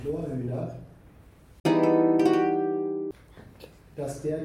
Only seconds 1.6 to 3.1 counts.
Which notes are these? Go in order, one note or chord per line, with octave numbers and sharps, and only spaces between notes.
E3 G3 B3 D#4 G#4
A4
G4
F#4
G4